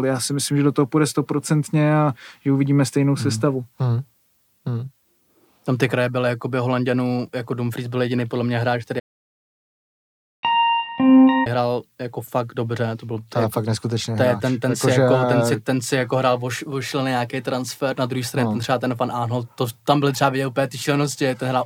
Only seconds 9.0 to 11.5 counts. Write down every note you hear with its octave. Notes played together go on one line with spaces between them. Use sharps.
A#5
C4
A#5